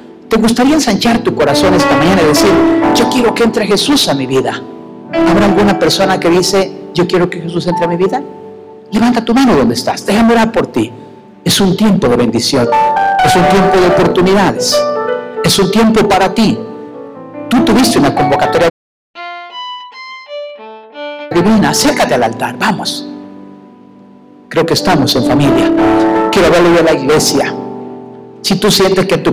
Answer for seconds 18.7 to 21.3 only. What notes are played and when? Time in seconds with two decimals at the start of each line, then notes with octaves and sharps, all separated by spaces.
19.15 F4
19.52 B5
19.92 C6
20.28 D5
20.58 A3
20.92 D4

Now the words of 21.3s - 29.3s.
divina, acércate al altar, vamos. Creo que estamos en familia. Quiero verlo a la iglesia. Si tú sientes que en tu